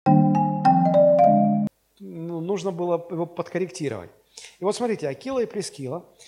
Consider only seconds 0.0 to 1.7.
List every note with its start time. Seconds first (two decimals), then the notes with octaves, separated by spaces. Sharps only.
0.06 D#3 G3 A#3 D4 G5
0.35 G#5
0.65 F3 C4 G5
0.85 D#5
0.94 D5
1.19 F5
1.24 D3 G#3 D4 D#5